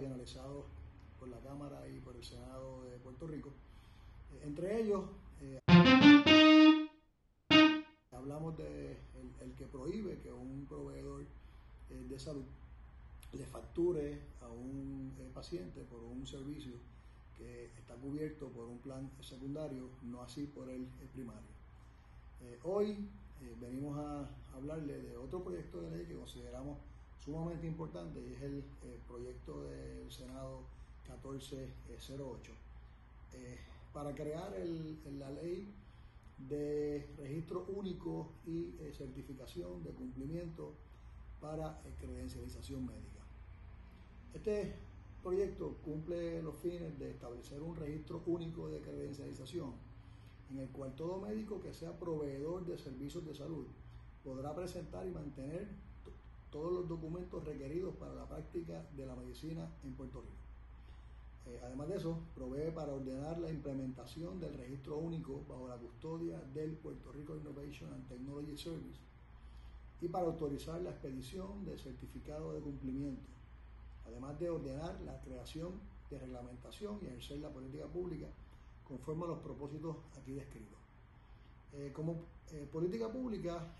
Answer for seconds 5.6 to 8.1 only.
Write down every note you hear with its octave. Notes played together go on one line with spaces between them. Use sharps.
F3
C4
D4
D#4
D#4